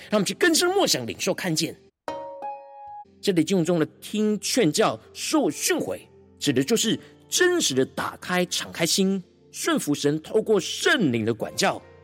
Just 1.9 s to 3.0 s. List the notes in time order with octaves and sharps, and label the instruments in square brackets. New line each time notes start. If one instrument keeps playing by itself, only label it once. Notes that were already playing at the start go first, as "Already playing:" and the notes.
[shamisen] D#4 [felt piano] C#5 A#5
[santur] G#5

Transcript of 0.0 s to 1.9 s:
让我们去更深默想、领受、看见。